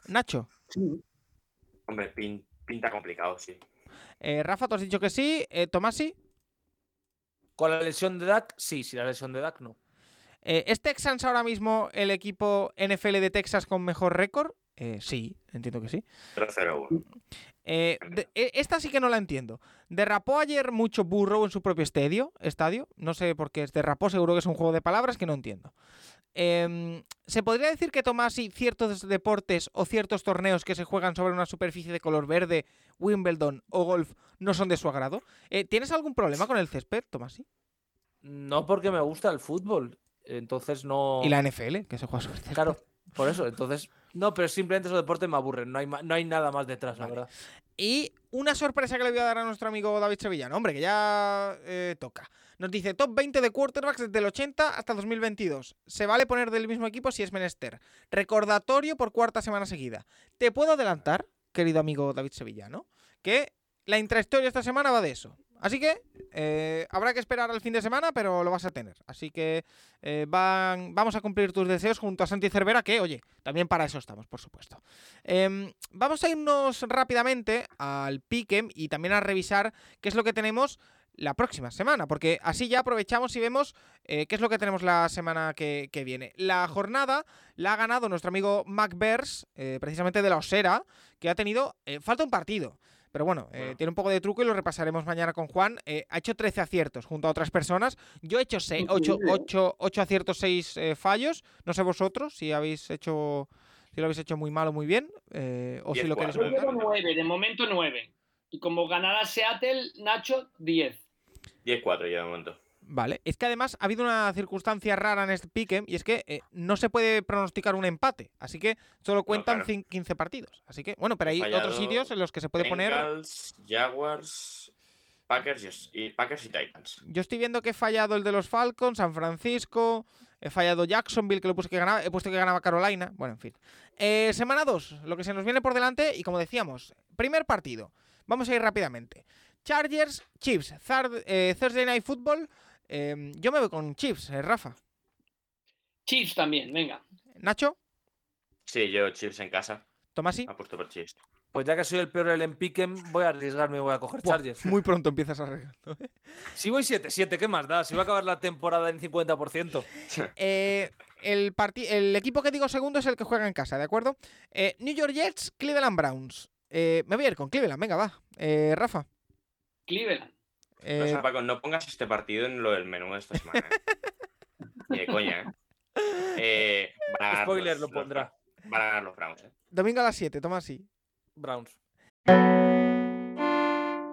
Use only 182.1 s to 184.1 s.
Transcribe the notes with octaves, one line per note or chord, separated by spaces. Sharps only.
F#3 B3 A4 B4
D4 F4